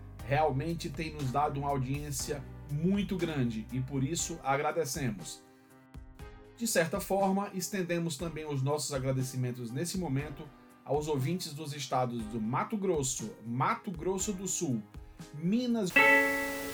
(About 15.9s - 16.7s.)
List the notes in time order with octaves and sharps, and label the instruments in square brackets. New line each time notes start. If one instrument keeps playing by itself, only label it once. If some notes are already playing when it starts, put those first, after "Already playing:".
[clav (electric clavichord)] C#4 A4 [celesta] B6 E7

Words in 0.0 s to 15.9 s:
realmente tem nos dado uma audiência muito grande e por isso agradecemos. De certa forma, estendemos também os nossos agradecimentos nesse momento aos ouvintes dos estados do Mato Grosso, Mato Grosso do Sul, Minas